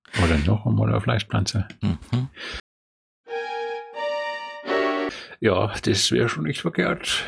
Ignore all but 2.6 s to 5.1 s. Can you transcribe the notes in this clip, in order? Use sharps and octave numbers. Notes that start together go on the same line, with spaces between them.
A#4 G5 G#5
D5 A#5
D4 F#4 G4 A#4 C#5 E5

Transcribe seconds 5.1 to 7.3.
Ja, das wäre schon nicht verkehrt.